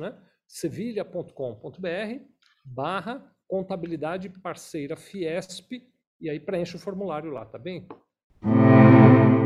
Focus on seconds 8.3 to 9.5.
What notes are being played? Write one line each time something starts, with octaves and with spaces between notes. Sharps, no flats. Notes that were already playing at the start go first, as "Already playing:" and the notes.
A2 C3